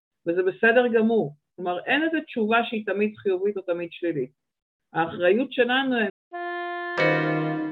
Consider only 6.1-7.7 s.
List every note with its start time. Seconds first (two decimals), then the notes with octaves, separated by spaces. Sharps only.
6.33 F4
6.98 D#3 G3 C#4 F#4 B4 C5 D#5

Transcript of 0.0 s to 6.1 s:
וזה בסדר גמור. כלומר, אין איזו תשובה שהיא תמיד חיובית או תמיד שלילית. האחריות שלנו